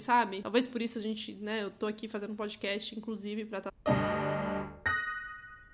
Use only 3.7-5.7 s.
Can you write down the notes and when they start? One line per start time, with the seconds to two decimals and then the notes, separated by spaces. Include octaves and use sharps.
3.86 D2 G2 D4 D#5
4.86 D#6 F#6 A#6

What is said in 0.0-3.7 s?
sabe? Talvez por isso a gente, né, eu tô aqui fazendo um podcast, inclusive, para estar